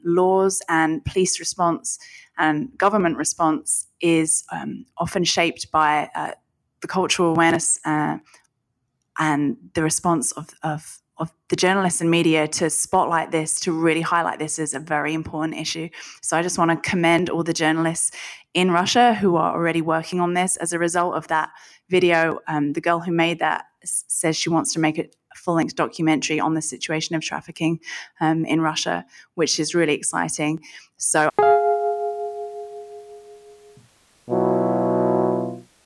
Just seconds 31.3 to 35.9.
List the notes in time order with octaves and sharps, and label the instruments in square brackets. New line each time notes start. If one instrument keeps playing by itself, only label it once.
[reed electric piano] G#4 F5
[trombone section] B2 F#3 E4 F4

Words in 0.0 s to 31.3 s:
laws and police response and government response is um, often shaped by uh, the cultural awareness uh, and the response of, of of the journalists and media to spotlight this, to really highlight this as a very important issue. So I just want to commend all the journalists in Russia who are already working on this. As a result of that video, um, the girl who made that says she wants to make a full length documentary on the situation of trafficking um, in Russia, which is really exciting. So